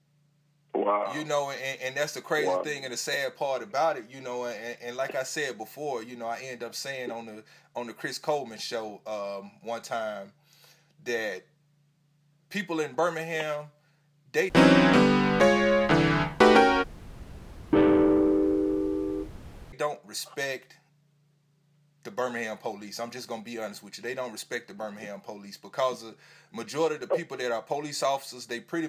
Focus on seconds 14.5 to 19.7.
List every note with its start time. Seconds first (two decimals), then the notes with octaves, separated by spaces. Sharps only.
14.55 E3 F#3 C4 C#4 D#4
14.93 D3 G3 B3
15.40 G#3 F4 C#5
15.89 C2 D3 E3
16.40 A3 D#4 F#4 G4 B4
16.55 C#4 F#4 A#4 G5
17.73 D#4 G4 A4 B4 D5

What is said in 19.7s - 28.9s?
don't respect the Birmingham police. I'm just gonna be honest with you. They don't respect the Birmingham police because the majority of the people that are police officers, they pretty